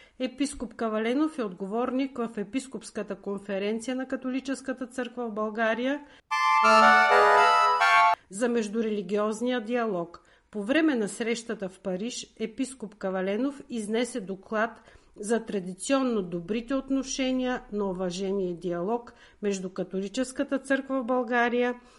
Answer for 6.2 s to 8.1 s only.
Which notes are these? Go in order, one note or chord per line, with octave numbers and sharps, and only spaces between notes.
A5 C6 D6
A3 A4 A5 D6 E6 F6
D5 F#5
G#4 B4 D#5 F5 A5
B5 E6
F5 G5 A5 C#6